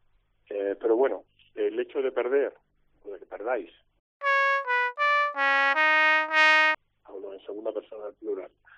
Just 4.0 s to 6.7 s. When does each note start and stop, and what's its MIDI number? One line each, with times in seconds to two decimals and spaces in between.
4.24 4.60 73
4.67 4.88 71
4.99 5.29 74
5.36 5.75 61
5.75 6.24 63
6.31 6.72 63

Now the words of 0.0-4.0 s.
Eh, pero bueno, el hecho de perder, o de que perdáis,